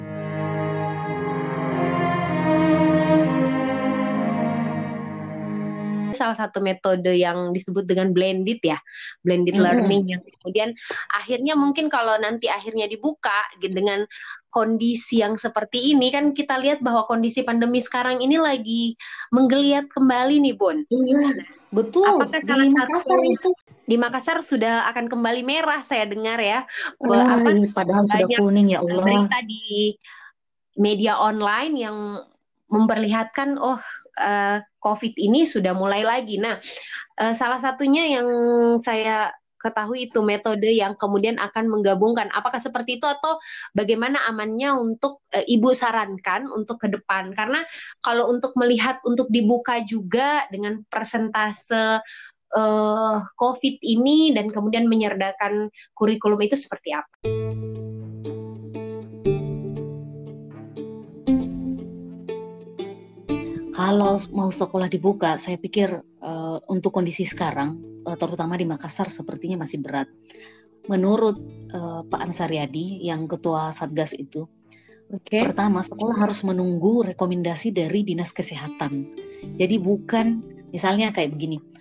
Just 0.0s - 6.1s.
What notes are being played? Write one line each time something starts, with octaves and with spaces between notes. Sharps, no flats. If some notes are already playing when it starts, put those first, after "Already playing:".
Already playing: G#2 D#3
G#4
F2 C3 D#3
F4
F2 D#3 D#4
D#4
C4
G#2 D#3
A#3
G#2 D#3
G#3
G#3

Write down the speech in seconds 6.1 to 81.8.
salah satu metode yang disebut dengan blended ya blended mm-hmm. learning yang kemudian akhirnya mungkin kalau nanti akhirnya dibuka dengan kondisi yang seperti ini kan kita lihat bahwa kondisi pandemi sekarang ini lagi menggeliat kembali nih Bon. Iya, betul. Apakah salah di Makassar itu di Makassar sudah akan kembali merah saya dengar ya. Oh, apa, padahal sudah kuning ya Allah. Berita di media online yang memperlihatkan oh uh, COVID ini sudah mulai lagi. Nah, uh, salah satunya yang saya ketahui itu metode yang kemudian akan menggabungkan. Apakah seperti itu atau bagaimana amannya untuk e, ibu sarankan untuk ke depan? Karena kalau untuk melihat untuk dibuka juga dengan persentase uh, COVID ini dan kemudian menyerdakan kurikulum itu seperti apa? Kalau mau sekolah dibuka, saya pikir uh, untuk kondisi sekarang, uh, terutama di Makassar, sepertinya masih berat. Menurut uh, Pak Ansariadi, yang ketua Satgas itu, okay. pertama sekolah harus menunggu rekomendasi dari dinas kesehatan. Jadi bukan, misalnya kayak begini,